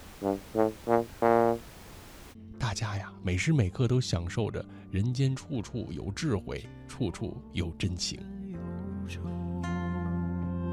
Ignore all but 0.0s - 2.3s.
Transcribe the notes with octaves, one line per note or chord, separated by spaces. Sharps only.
G2
A2
A#2
A#2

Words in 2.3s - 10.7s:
大家呀，每时每刻都享受着人间处处有智慧，处处有真情。